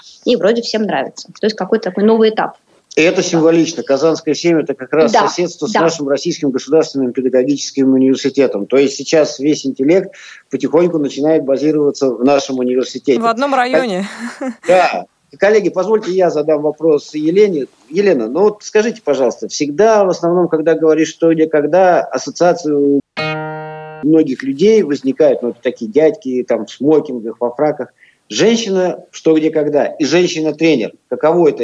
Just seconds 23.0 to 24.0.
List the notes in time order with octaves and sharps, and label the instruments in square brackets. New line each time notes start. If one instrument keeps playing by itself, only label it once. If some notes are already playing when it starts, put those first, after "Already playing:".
[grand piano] D#3 [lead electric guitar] D#4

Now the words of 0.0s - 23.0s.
и вроде всем нравится. То есть какой-то такой новый этап И это символично. Казанское 7– это как раз да, соседство да. с нашим Российским государственным педагогическим университетом. То есть сейчас весь интеллект потихоньку начинает базироваться в нашем университете. В одном районе. Да. Коллеги, позвольте я задам вопрос Елене. Елена, ну вот скажите, пожалуйста, всегда в основном, когда говоришь что, где, когда, ассоциации у